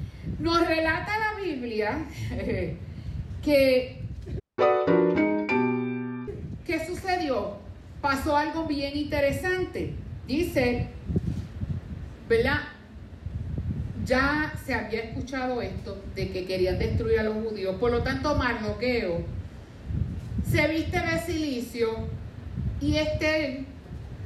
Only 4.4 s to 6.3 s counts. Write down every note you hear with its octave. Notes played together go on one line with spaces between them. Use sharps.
F#4 A4 B4 D5 F#5 D#6
F3 D4 F#4 A#4 B4
G#3 D#4 C#7
B2 G4 A5 D7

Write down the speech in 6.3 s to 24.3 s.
¿qué sucedió? Pasó algo bien interesante. Dice, ¿verdad? Ya se había escuchado esto de que querían destruir a los judíos. Por lo tanto, Mardoqueo se viste de silicio y este